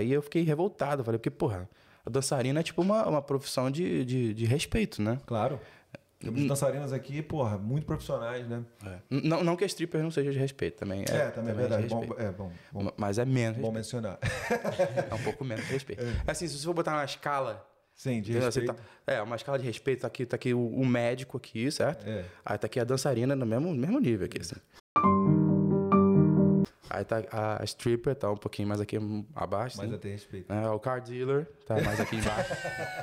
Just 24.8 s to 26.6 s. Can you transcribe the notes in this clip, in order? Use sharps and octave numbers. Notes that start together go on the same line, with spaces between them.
D6
G2 C6
D#3
G2
G3
G2 D6
D#3
G2